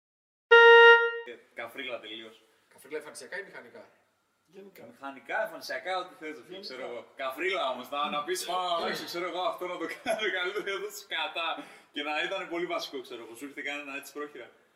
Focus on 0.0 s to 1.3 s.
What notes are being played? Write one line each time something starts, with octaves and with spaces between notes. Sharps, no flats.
A#4